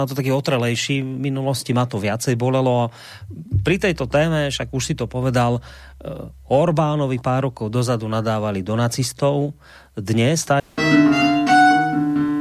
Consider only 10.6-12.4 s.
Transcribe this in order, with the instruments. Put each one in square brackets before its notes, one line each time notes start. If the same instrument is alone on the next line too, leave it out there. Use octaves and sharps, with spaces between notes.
[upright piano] D#3 [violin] E5
[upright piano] D3
C#3
[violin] F5
[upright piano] D3
[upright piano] D3 [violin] F#5
[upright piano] D#3
D3
D3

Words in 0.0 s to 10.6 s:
na to taký otrelejší. V minulosti ma to viacej bolelo. Pri tejto téme, však už si to povedal, eh, Orbánovi pár rokov dozadu nadávali do nacistov. Dnes tá